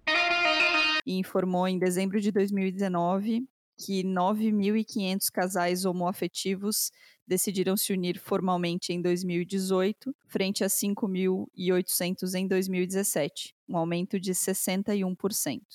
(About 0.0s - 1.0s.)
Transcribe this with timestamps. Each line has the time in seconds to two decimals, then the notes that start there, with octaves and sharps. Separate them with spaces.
0.08 D#4
0.15 F4
0.31 F4
0.45 D#4
0.60 F4
0.74 D#4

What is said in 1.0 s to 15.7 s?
e informou em dezembro de 2019 que 9.500 casais homoafetivos decidiram se unir formalmente em 2018, frente a 5.800 em 2017, um aumento de 61%.